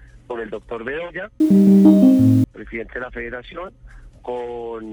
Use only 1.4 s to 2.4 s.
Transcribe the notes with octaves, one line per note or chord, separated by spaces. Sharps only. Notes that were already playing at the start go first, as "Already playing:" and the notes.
Already playing: D#4
G3
G3
D#4
C4
A2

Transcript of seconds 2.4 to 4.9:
presidente de la federación, con